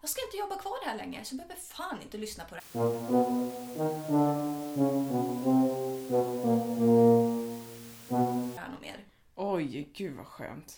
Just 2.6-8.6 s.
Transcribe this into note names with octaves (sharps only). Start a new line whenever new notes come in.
A#2 A#3
B2 B3
D#3 D#4
D3 D4
C#3 C#4
B2 B3
C3 C4
B2 B3
A#2 A#3
A#2 A#3
B2 B3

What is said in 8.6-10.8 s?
här något mer. Oj, gud vad skönt.